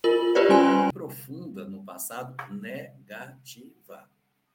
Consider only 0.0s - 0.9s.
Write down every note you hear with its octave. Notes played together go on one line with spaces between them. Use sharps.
F4 A#4 F#7
F4 G4 B4 C5 D5
G3 C#4 G#5 C6